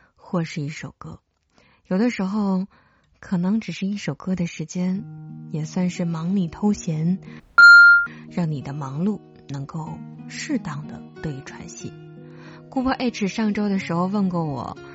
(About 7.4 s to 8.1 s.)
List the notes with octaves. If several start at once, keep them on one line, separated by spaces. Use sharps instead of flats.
F6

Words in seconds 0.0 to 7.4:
或是一首歌。有的时候，可能只是一首歌的时间，也算是忙里偷闲，